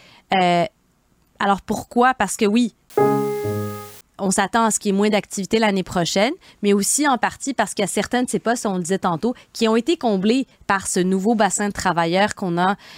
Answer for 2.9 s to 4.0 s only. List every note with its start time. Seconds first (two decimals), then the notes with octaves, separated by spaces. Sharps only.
2.97 C#3 G#3 G#4
3.43 G#2 G#3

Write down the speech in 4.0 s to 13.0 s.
on s'attend à ce qu'il y ait moins d'activité l'année prochaine, mais aussi en partie parce qu'il y a certains de ces postes, on le disait tantôt, qui ont été comblés par ce nouveau bassin de travailleurs qu'on a